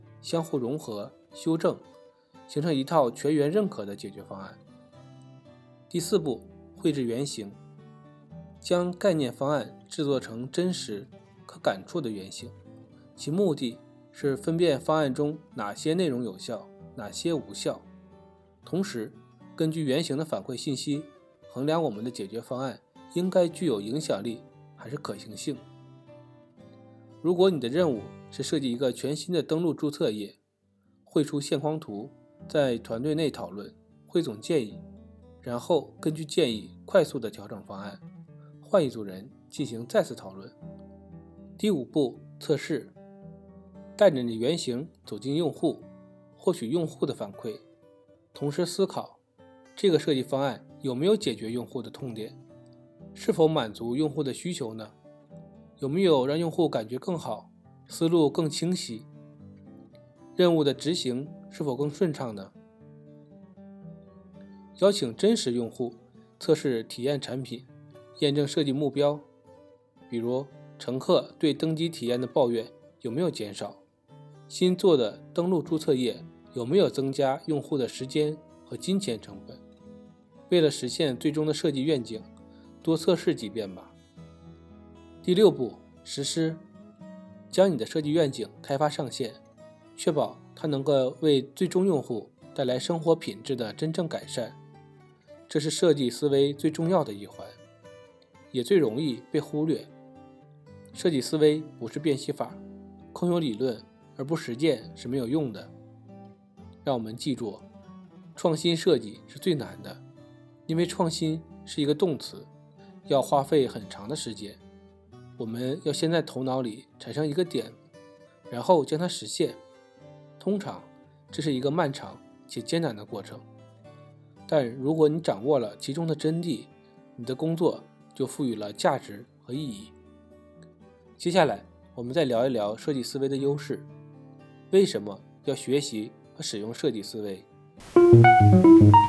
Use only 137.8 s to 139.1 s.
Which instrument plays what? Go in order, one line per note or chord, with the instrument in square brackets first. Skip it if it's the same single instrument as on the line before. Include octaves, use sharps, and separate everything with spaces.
[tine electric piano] F4
A#2
F#5
G#2
F#3
E4
G#2
A#5